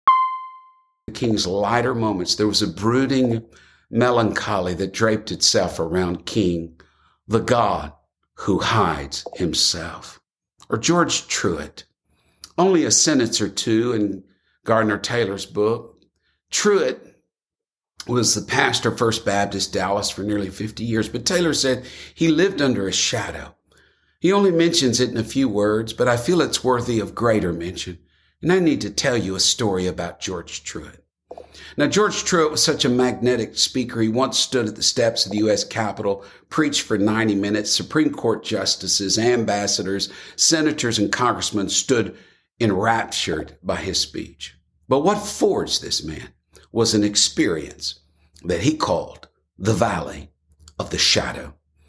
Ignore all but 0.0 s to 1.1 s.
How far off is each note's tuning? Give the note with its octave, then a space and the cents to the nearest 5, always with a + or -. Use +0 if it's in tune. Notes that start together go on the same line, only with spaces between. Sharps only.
C6 -15